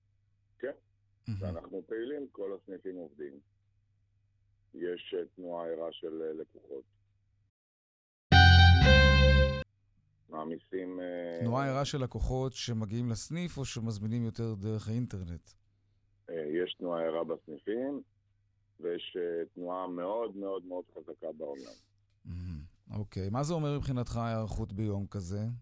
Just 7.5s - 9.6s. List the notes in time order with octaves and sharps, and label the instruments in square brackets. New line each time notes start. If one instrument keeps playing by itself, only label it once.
[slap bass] F2 C3 [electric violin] F#5 G5
[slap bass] C#2 G3 [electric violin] C5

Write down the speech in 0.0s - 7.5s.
כן, ואנחנו פעילים, כל הסניפים עובדים. יש אה, תנועה ערה של אה, לקוחות.